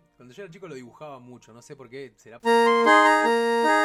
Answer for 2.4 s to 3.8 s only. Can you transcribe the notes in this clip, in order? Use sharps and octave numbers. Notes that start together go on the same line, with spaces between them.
A#3 A#5
C6
D#4 G#4 C6
A#5
A#3 A#5
D#4 G#4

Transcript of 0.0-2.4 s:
cuando yo era chico lo dibujaba mucho, no sé por qué, será